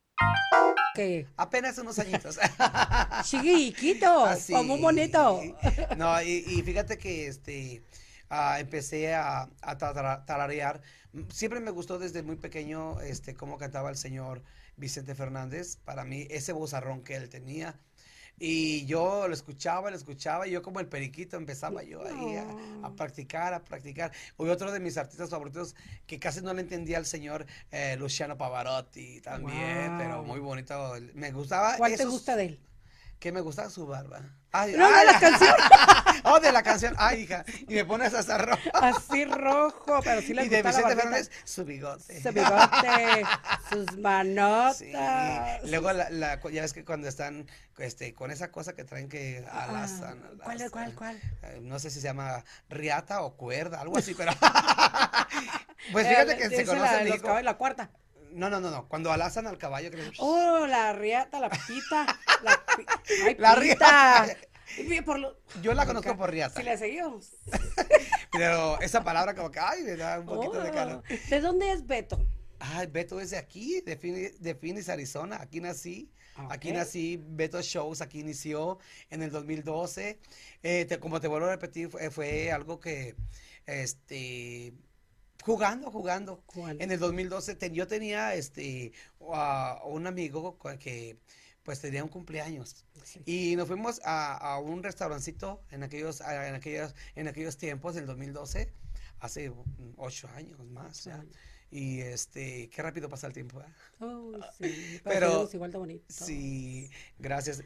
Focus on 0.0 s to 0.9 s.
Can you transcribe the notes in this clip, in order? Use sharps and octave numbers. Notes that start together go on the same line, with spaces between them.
G#1 F5 A#5 C6 D#6
G5 G6
E4 F#4 G4 A#4 B4 F5
G5 G#5 E6 F6